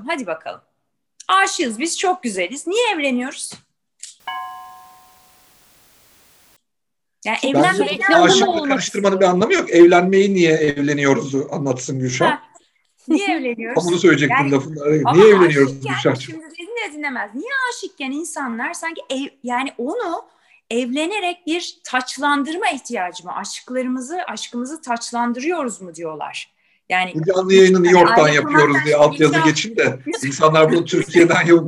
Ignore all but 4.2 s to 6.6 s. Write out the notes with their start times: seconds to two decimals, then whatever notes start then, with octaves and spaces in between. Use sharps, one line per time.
4.27 F#5 A#5 C6 G#6 C#7 F#7